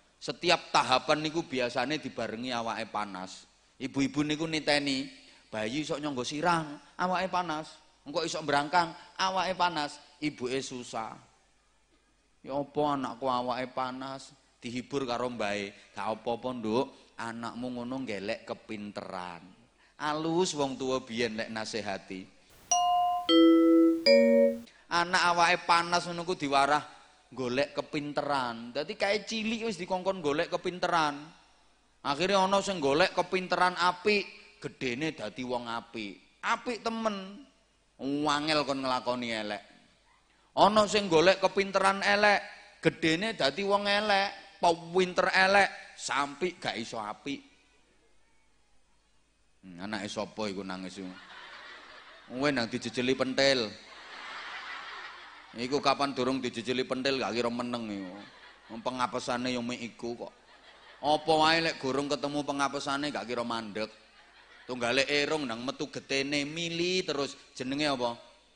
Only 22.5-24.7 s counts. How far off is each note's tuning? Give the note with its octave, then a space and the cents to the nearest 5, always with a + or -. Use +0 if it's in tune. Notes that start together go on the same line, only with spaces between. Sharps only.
F5 +30 C6 -25
E4 +0 B4 +20
A#3 +10 A#4 +0 C#5 +15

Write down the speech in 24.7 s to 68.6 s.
Anak awake panas ku diwarah golek kepinteran. Dadi kae cilik wis dikongkon golek kepinteran. Akhirnya ana sing golek kepinteran apik gedene dadi wong apik. Apik temen. Wangel kon nglakoni elek. Ana sing golek kepinteran elek gedene dadi wong elek pinter elek sampai gak iso apik. Hmm, anake sapa iku nangis iku Kowe nang dijejeli pentil. Iku kapan durung dijejeli pentil gak kira meneng iku. Pengapesane yo iku kok. Apa wae lek gurung ketemu pengapesane gak kira mandek. Tunggale erong nang metu getene mili terus jenenge apa?